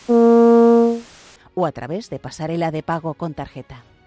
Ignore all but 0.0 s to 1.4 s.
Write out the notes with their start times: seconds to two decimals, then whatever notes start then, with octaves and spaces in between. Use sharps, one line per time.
0.10 A#3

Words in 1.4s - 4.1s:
o a través de pasarela de pago con tarjeta.